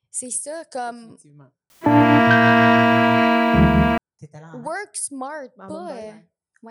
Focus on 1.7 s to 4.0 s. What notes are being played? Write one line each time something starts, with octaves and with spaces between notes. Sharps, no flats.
A#2 A#3 D4 E4 A5
A#2 G6
D2 E3 G#3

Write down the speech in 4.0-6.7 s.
T'es en work smart, pas. Mumbai.